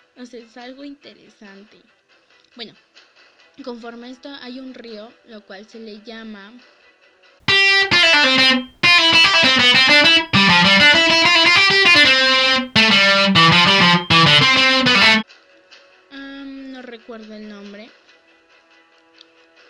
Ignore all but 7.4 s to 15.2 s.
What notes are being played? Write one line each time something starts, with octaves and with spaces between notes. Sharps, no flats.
G4
F4
E4
D4
C4
C4
F4
E4
E4
G4
E4
C4
B3
C4
D4
E4
G3
F3
G3
D4
E4
E4
F4
E4
F4
G4
G4
F4
D4
C4
A3
G3
E3
F3
G3
F3
E3
D3
C4
C4
B3
G3
A3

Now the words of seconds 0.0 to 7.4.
O sea, es algo interesante. Bueno, conforme a esto hay un río, lo cual se le llama,